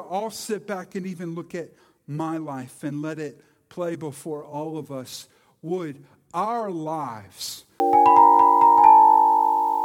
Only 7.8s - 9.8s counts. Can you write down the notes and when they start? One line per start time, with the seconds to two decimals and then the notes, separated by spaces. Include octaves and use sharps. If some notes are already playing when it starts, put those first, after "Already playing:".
Already playing: D4 F4 A#4 C#5 G5
7.93 G#5
8.06 B5
8.16 A#5
8.39 B5
8.61 A#5
8.78 G#5
8.84 A5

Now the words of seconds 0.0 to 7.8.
to all sit back and even look at my life and let it play before all of us, would our lives